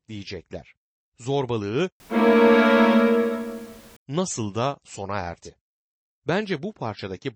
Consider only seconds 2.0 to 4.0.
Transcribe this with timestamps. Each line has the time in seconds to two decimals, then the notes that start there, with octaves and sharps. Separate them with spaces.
2.11 A3 A#3 D4 E4 A#4 C#5